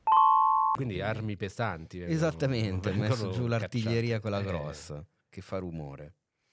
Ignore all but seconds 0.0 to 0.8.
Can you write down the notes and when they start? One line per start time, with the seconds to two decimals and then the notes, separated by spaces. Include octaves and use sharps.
0.07 A5
0.12 C6
0.17 C#6